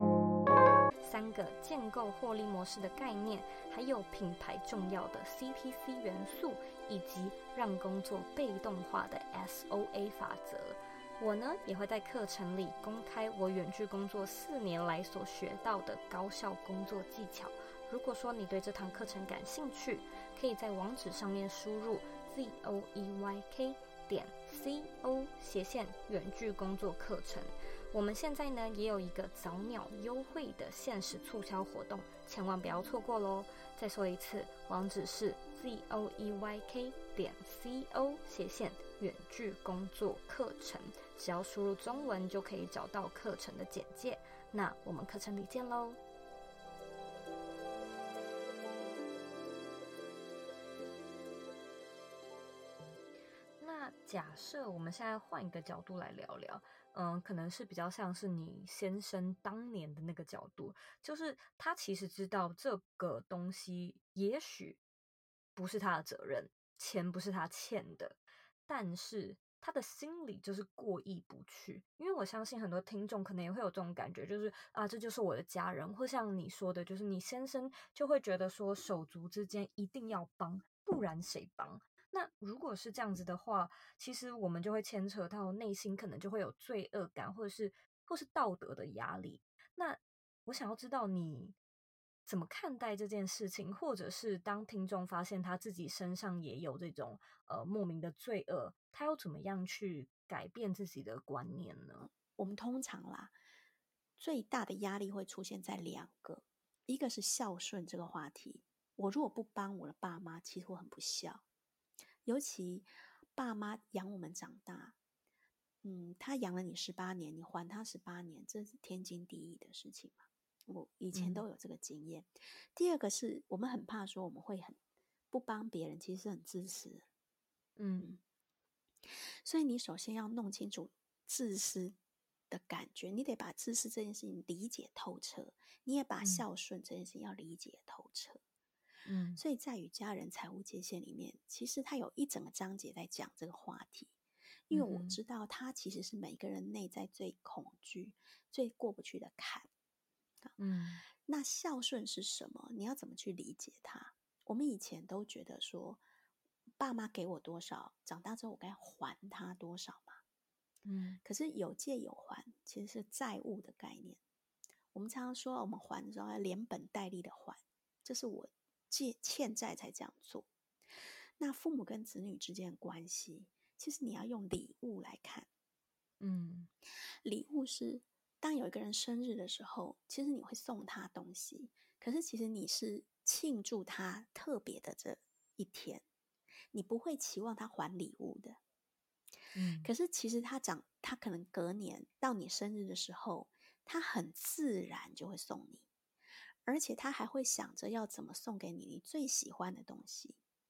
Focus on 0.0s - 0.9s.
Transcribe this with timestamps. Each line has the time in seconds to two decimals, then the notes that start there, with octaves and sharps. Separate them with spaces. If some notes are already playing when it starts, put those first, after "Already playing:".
Already playing: G#2 F3 G#3
0.47 G#2 F3 G#3 C#5
0.57 C5
0.66 C#5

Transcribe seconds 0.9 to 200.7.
三个建构获利模式的概念，还有品牌重要的 CPC 元素，以及让工作被动化的 SOA 法则。我呢也会在课程里公开我远距工作四年来所学到的高效工作技巧。如果说你对这堂课程感兴趣，可以在网址上面输入 ZOEYK 点 CO 斜线远距工作课程。我们现在呢也有一个早鸟优惠的限时促销活动，千万不要错过喽！再说一次，网址是 z o e y k 点 c o 斜线 远距工作课程，只要输入中文就可以找到课程的简介。那我们课程里见喽！假设我们现在换一个角度来聊聊，嗯，可能是比较像是你先生当年的那个角度，就是他其实知道这个东西也许不是他的责任，钱不是他欠的，但是他的心里就是过意不去，因为我相信很多听众可能也会有这种感觉，就是啊，这就是我的家人，或像你说的，就是你先生就会觉得说手足之间一定要帮，不然谁帮？那如果是这样子的话，其实我们就会牵扯到内心可能就会有罪恶感，或者是或是道德的压力。那我想要知道你怎么看待这件事情，或者是当听众发现他自己身上也有这种呃莫名的罪恶，他要怎么样去改变自己的观念呢？我们通常啦，最大的压力会出现在两个，一个是孝顺这个话题。我如果不帮我的爸妈，其实我很不孝。尤其爸妈养我们长大，嗯，他养了你十八年，你还他十八年，这是天经地义的事情嘛。我以前都有这个经验。嗯、第二个是我们很怕说我们会很不帮别人，其实是很自私。嗯，所以你首先要弄清楚自私的感觉，你得把自私这件事情理解透彻，你也把孝顺这件事情要理解透彻。嗯，所以在与家人财务界限里面，其实他有一整个章节在讲这个话题。因为我知道，它其实是每个人内在最恐惧、最过不去的坎。嗯，那孝顺是什么？你要怎么去理解它？我们以前都觉得说，爸妈给我多少，长大之后我该还他多少嘛。嗯，可是有借有还，其实是债务的概念。我们常常说，我们还的时候要连本带利的还，这是我借欠债才这样做。那父母跟子女之间的关系。其实你要用礼物来看，嗯，礼物是当有一个人生日的时候，其实你会送他东西，可是其实你是庆祝他特别的这一天，你不会期望他还礼物的，嗯，可是其实他长，他可能隔年到你生日的时候，他很自然就会送你，而且他还会想着要怎么送给你你最喜欢的东西。